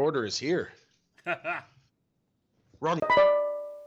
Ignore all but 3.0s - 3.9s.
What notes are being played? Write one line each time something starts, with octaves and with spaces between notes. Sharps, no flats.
D#5
B5
D5